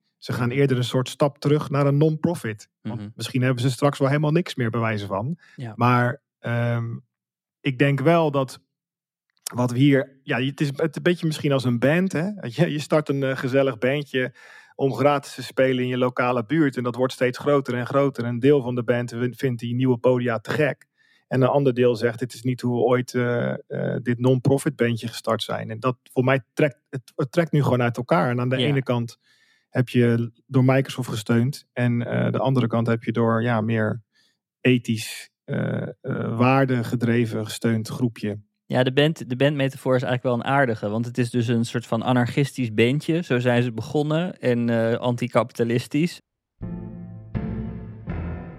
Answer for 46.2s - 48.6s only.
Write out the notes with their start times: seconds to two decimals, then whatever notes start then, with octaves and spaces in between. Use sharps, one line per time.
46.61 A1 A2 F3
47.34 B1 A2 F3 A3
48.07 F1 E2 C3 F3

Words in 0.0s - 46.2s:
Ze gaan eerder een soort stap terug naar een non-profit. Mm -hmm. Misschien hebben ze straks wel helemaal niks meer bewijzen van. Ja. Maar um, ik denk wel dat wat we hier, ja, het is een beetje misschien als een band. Hè? Je, start een uh, gezellig bandje om gratis te spelen in je lokale buurt. En dat wordt steeds groter en groter. Een deel van de band vindt die nieuwe podia te gek. En een ander deel zegt: Dit is niet hoe we ooit uh, uh, dit non-profit bandje gestart zijn. En dat voor mij trekt het, het trekt nu gewoon uit elkaar. En aan de ja. ene kant heb je door Microsoft gesteund. En uh, de andere kant heb je door ja, meer ethisch, waardegedreven gesteund groepje. Ja, de, band, de bandmetafoor is eigenlijk wel een aardige. Want het is dus een soort van anarchistisch bandje. Zo zijn ze begonnen. En uh, anticapitalistisch.